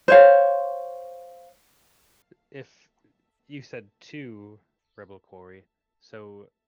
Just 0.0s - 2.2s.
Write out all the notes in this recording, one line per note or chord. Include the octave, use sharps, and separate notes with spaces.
C5 C#5 F5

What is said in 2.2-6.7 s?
If you said two rebel quori, so